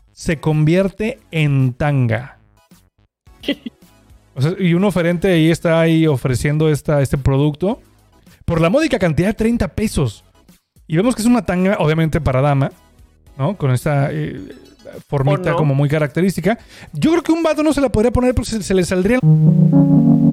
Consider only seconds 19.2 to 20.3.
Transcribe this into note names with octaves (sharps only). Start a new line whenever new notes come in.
D#3
F#3
C#4
A#3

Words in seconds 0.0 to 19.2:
se convierte en tanga. O sea, y un oferente ahí está ahí ofreciendo esta, este producto por la módica cantidad de 30 pesos. Y vemos que es una tanga, obviamente para dama, ¿no? Con esta eh, formita como muy característica. Yo creo que un vato no se la podría poner porque se, se le saldrían